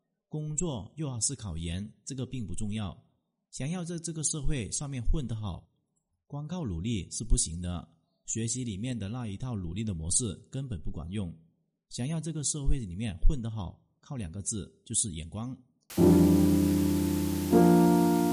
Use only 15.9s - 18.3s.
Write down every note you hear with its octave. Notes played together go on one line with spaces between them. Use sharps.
F2 E3 G3 D4
F3 A#3 D4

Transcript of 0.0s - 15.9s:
工作又要是考研，这个并不重要。想要在这个社会上面混得好，光靠努力是不行的。学习里面的那一套努力的模式根本不管用。想要这个社会里面混得好，靠两个字，就是眼光。